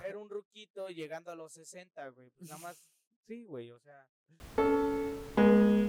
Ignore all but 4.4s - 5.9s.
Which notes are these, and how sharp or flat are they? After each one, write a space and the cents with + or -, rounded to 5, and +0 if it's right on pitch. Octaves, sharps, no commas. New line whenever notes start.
C#4 +25 A4 +0
G#3 +0 B3 -45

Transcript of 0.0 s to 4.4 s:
era un ruquito llegando a los 60, güey. Pues nada más, sí, güey, o sea,